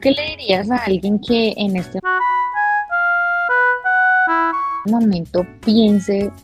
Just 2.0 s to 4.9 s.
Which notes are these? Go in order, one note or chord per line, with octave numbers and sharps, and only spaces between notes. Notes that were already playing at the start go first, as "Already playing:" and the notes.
F#4
B5
G#5
F5
B4
F#5
E4
C#6